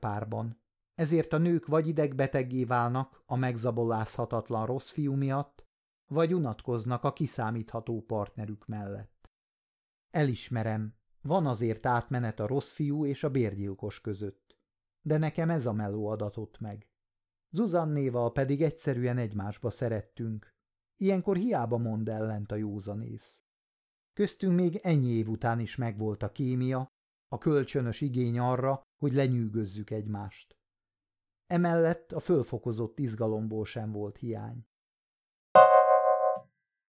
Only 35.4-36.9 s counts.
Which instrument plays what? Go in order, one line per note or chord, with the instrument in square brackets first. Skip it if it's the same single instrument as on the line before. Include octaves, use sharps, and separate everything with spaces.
[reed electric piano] C5 C#5 D#5 F#5 C6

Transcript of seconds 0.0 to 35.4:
párban, ezért a nők vagy idegbeteggé válnak a megzabolázhatatlan rossz fiú miatt, vagy unatkoznak a kiszámítható partnerük mellett. Elismerem, van azért átmenet a rossz fiú és a bérgyilkos között, de nekem ez a meló adatott meg. Zuzannéval pedig egyszerűen egymásba szerettünk, ilyenkor hiába mond ellent a józanész. Köztünk még ennyi év után is megvolt a kémia, a kölcsönös igény arra, hogy lenyűgözzük egymást. Emellett a fölfokozott izgalomból sem volt hiány.